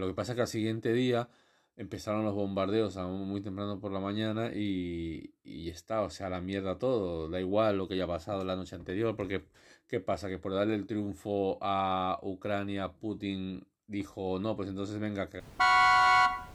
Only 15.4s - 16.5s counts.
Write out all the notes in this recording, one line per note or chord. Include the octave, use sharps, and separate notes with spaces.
F#5 B5 C#6 F6